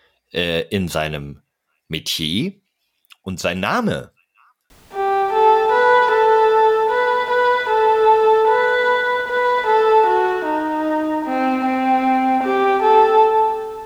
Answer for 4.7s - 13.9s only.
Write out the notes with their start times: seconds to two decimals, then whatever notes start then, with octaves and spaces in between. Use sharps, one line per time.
4.93 G4
5.33 A4
5.72 B4
6.12 A4
6.91 B4
7.30 B4
7.70 A4
8.49 B4
9.28 B4
9.67 A4
10.07 F#4
10.46 D#4
11.25 C4
11.65 C4
12.44 G4
12.83 A4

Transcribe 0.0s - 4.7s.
äh, in seinem Metier. Und sein Name,